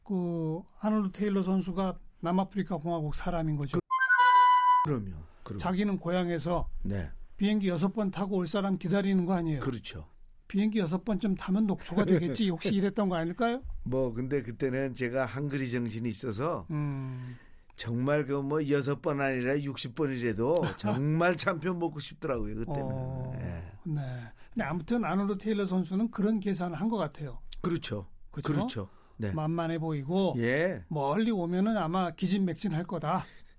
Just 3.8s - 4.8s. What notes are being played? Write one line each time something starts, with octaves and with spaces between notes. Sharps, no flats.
C6
G6
F#6
B5